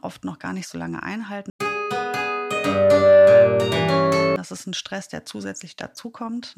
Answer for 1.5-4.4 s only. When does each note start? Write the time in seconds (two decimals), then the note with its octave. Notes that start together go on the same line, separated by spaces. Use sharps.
1.60 G#4
1.91 B3
2.14 G#4
2.50 D#5
2.64 G2
2.90 D4
3.27 A#2
3.60 A#5
3.72 E3
3.88 C#4
4.12 A4